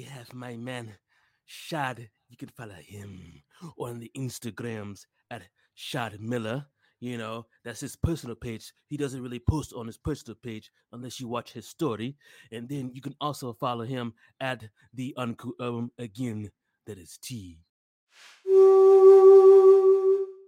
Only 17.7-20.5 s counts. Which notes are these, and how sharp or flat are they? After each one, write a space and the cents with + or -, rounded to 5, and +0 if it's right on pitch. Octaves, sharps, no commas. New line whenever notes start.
G4 -35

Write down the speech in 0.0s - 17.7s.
have my man, Shad. You can follow him on the Instagrams at Shad Miller. You know, that's his personal page. He doesn't really post on his personal page unless you watch his story. And then you can also follow him at the Uncool um, again. That is T